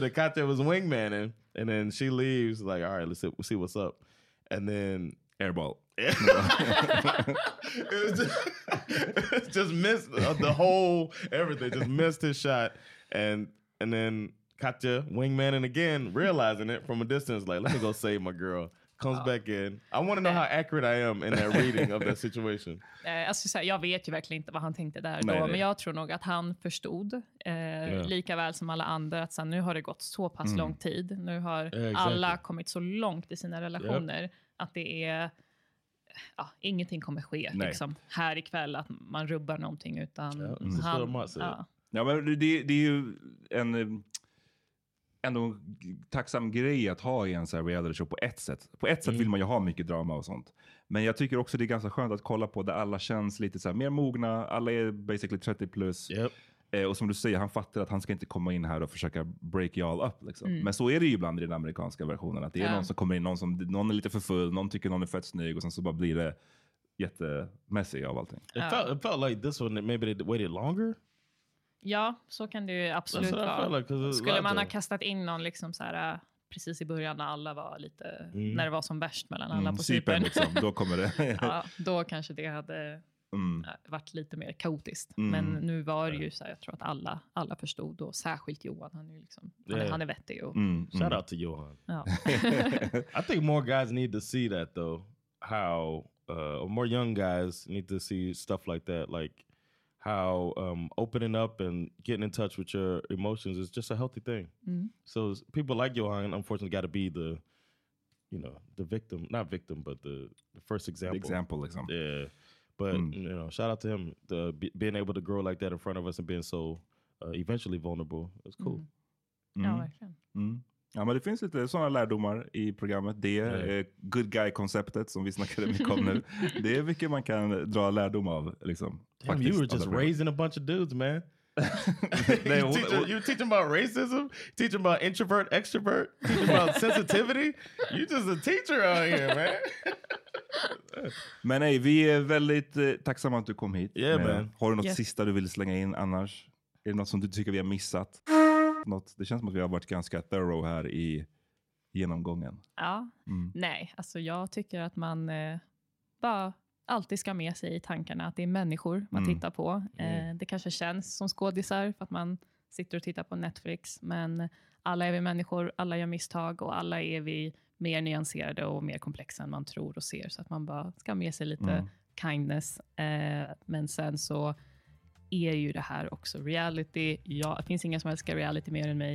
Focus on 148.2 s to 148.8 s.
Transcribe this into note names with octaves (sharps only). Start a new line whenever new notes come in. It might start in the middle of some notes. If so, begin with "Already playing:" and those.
D#4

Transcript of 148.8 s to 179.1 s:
Något, det känns som att vi har varit ganska thorough här i genomgången. Ja, Mm. nej, alltså jag tycker att man eh, bara alltid ska med sig i tankarna att det är människor man Mm. tittar på. Eh, det kanske känns som skådisar för att man sitter och tittar på Netflix, men alla är vi människor, alla gör misstag och alla är vi mer nyanserade och mer komplexa än man tror och ser. Så att man bara ska ha med sig lite Mm. kindness. Eh, men sen så är ju det här också reality. Ja, det finns ingen som älskar reality mer än mig.